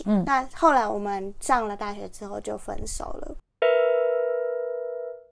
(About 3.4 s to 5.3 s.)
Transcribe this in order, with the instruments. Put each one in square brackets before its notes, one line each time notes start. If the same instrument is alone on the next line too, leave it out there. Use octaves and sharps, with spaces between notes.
[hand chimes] A#4 B4 E5